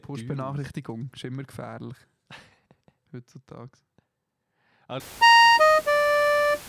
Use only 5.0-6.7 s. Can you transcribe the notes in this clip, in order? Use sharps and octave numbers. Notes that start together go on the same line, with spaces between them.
A#5
D#5
D5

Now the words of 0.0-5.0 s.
Push-Benachrichtigung ist immer gefährlich. Heutzutage. Ah,